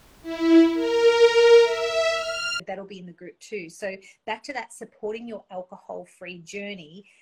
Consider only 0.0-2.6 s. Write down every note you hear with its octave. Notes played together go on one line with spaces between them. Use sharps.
E4
A#4
E5
F6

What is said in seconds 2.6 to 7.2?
that'll be in the group too so back to that supporting your alcohol free journey